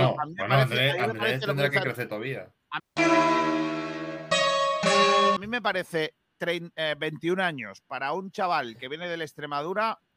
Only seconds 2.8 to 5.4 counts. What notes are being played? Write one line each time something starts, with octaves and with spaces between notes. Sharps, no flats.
D#2 E4
C#5 D#5
G3 C#5